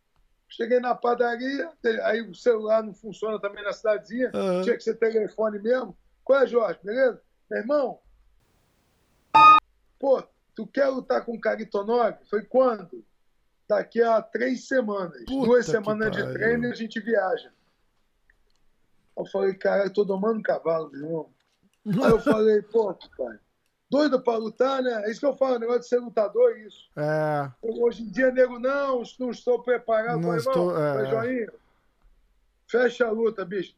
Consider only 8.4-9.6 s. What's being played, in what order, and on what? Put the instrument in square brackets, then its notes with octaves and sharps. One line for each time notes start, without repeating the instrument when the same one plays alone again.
[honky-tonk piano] A5 [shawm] D#6